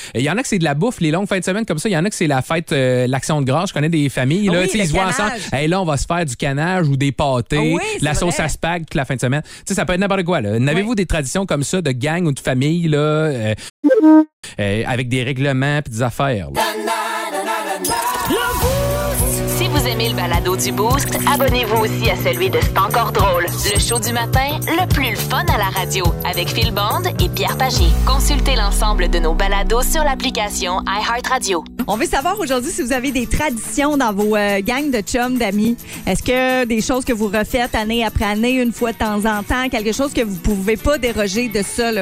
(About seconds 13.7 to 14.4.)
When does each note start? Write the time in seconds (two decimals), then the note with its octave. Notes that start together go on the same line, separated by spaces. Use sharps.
13.84 D4
13.89 C5
13.95 A4
14.01 D#4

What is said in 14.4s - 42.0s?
euh, avec des règlements puis des affaires, là? Si vous aimez le balado du Boost, abonnez-vous aussi à celui de C'est encore drôle. Le show du matin, le plus le fun à la radio, avec Phil Bond et Pierre Pagé. Consultez l'ensemble de nos balados sur l'application iHeartRadio. On veut savoir aujourd'hui si vous avez des traditions dans vos euh, gangs de chums, d'amis. Est-ce que des choses que vous refaites année après année, une fois de temps en temps, quelque chose que vous pouvez pas déroger de ça, là?